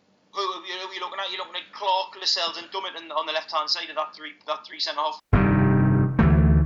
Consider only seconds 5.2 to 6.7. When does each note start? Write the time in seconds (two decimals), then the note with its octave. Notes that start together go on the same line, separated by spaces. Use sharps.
5.33 F1 G2 D#3 G3
6.19 D2 E3 A3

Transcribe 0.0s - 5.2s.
who are you, who are you looking at? You're looking at Clark, Lascelles, and Dummett on the left hand side of that three that three centre half.